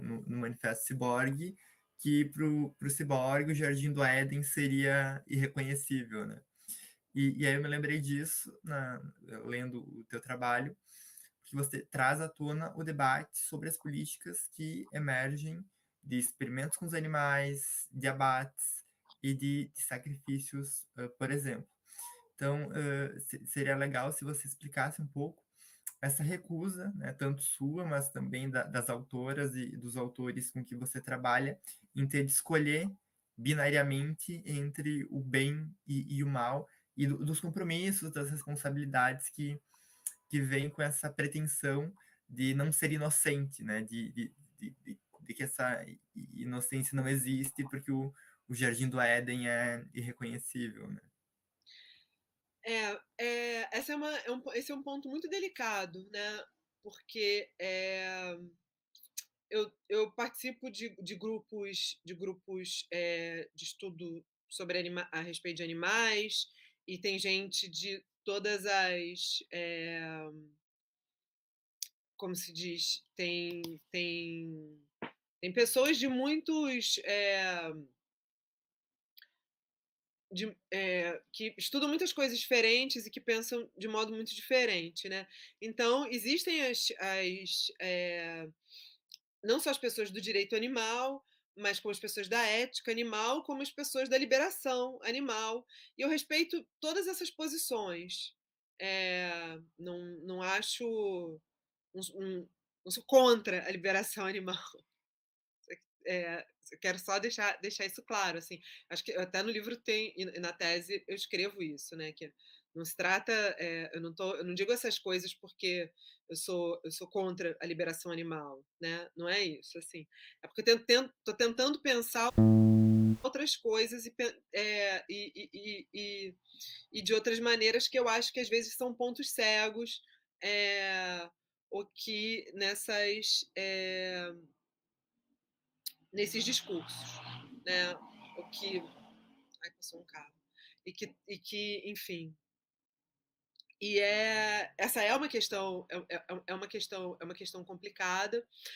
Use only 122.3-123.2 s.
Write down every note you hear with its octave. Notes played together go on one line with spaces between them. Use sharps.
A2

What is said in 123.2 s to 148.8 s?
outras coisas e, é, e, e, e, e, de outras maneiras que eu acho que às vezes são pontos cegos, é, o que nessas... É, nesses discursos né? O que. Ai, passou um carro. E que, e que enfim. E é, essa é uma questão é, é, é uma questão é uma questão complicada